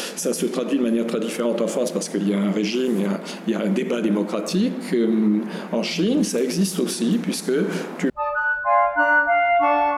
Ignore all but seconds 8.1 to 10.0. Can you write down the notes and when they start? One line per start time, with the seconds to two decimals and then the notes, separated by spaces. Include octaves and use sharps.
8.16 D5 A5 D#6
8.34 F#6
8.63 D5 F5 G#5 C6
8.95 D4 A#5 F#6
9.26 F5
9.60 D4 F#5 A5 C#6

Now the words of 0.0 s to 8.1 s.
ça se traduit de manière très différente en France parce qu'il y a un régime, il y a, un débat démocratique. Euh, en Chine, ça existe aussi, puisque tu